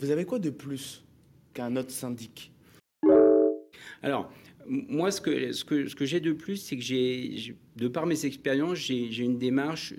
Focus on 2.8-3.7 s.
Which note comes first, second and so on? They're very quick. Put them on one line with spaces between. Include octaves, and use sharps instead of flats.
D#4 G4 C#5 E5 A4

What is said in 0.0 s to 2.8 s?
Vous avez quoi de plus qu'un autre syndic?